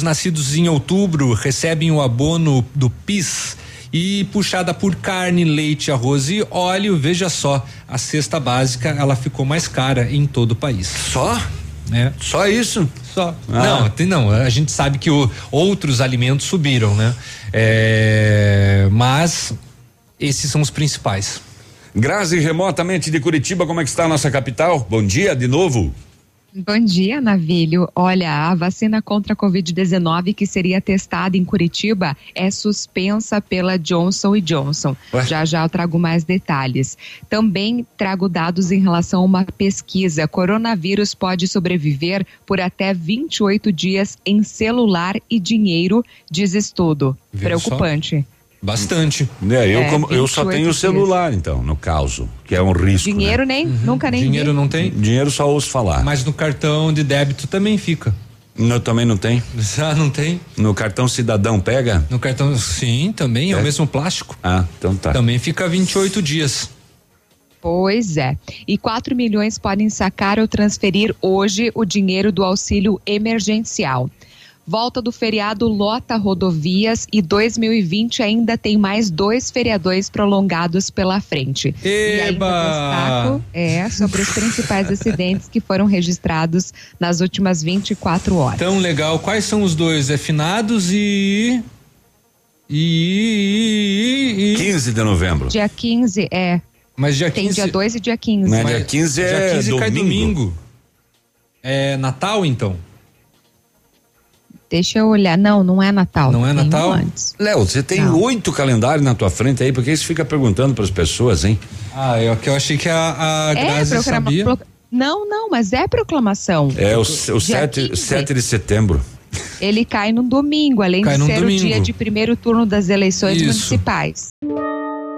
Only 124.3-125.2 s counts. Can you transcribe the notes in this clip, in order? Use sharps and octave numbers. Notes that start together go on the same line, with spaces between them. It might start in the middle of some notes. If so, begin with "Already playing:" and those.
D4
A4
D#5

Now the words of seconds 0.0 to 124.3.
nascidos em outubro recebem o abono do PIS e puxada por carne, leite, arroz e óleo, veja só, a cesta básica ela ficou mais cara em todo o país. Só? É. Só isso? Só. Ah. Não, tem, não, a gente sabe que o, outros alimentos subiram, né? É, mas esses são os principais. Grazi, remotamente de Curitiba, como é que está a nossa capital? Bom dia de novo. Bom dia, Navilho. Olha, a vacina contra a Covid-19 que seria testada em Curitiba é suspensa pela Johnson Johnson. Ué? Já já eu trago mais detalhes. Também trago dados em relação a uma pesquisa. Coronavírus pode sobreviver por até 28 dias em celular e dinheiro, diz estudo. Viram só? Bastante. É, eu, É, como- eu só 28 tenho o dias. celular, então, no caso, que é um risco. Dinheiro nem, nunca nem Dinheiro vi. não tem? Dinheiro só ouço falar. Mas no cartão de débito também fica. Eu também não tem. Já não tem? No cartão cidadão pega? No cartão, sim, também é, o mesmo plástico. Ah, então tá. Também fica 28 dias. Pois é. E 4 milhões podem sacar ou transferir hoje o dinheiro do auxílio emergencial. Volta do feriado lota rodovias e 2020 ainda tem mais dois feriadões prolongados pela frente. E ainda Eba! destaco é sobre os principais acidentes que foram registrados nas últimas 24 horas. Tão legal. Quais são os dois? É finados e. E. e, e, e 15 de novembro. Dia 15 é. Mas dia Tem 15 dia 2 e dia 15. Né, dia 15 é dia 15 cai domingo. domingo. É Natal, então? Deixa eu olhar. Não, não é Natal. Não é Natal? Léo, você tem Não. oito calendários na tua frente aí, porque você fica perguntando para as pessoas, hein? Ah, eu, que eu achei que a, a É, Grazi programa, sabia. pro- Não, não, mas é proclamação. É o, o 7, 15. 7 de setembro. Ele cai no domingo, além Cai de ser domingo. o dia de primeiro turno das eleições Isso. municipais.